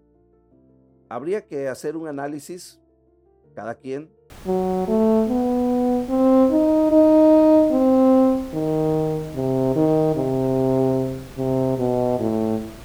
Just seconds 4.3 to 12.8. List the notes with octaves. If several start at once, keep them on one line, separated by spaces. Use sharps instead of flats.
F#3
A3
B3
C4
D#4
D#4
C4
D#3
C3
D#3
C3
C3
B2
A2